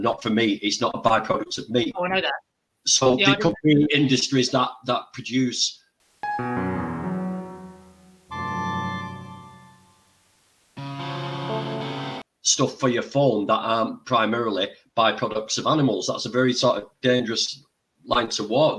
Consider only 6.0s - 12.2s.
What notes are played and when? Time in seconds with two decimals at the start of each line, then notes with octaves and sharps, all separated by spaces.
6.23 G#5
6.39 B2
6.57 F#2
6.75 E2
7.04 F#3
8.31 F1 G2 F#3 A5 C6 D6
10.78 C#3
11.00 F3 F#3
11.49 A3
11.80 C3 B3